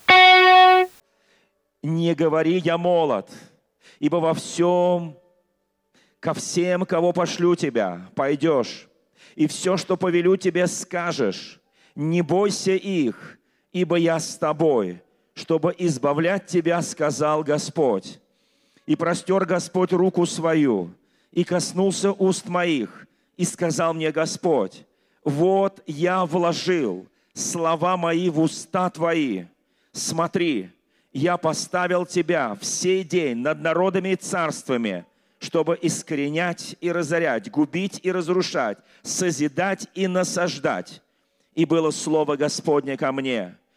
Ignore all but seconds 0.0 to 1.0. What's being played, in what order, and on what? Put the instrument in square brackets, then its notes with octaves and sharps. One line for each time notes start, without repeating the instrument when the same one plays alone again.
[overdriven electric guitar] F#4 F#5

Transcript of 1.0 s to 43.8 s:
не говори, я молод, ибо во всем, ко всем, кого пошлю тебя, пойдешь, и все, что повелю тебе, скажешь. Не бойся их, ибо я с тобой, чтобы избавлять тебя, сказал Господь. И простер Господь руку свою, и коснулся уст моих, и сказал мне Господь, вот я вложил слова мои в уста твои. Смотри, я поставил тебя в сей день над народами и царствами– чтобы искоренять и разорять, губить и разрушать, созидать и насаждать. И было слово Господне ко мне,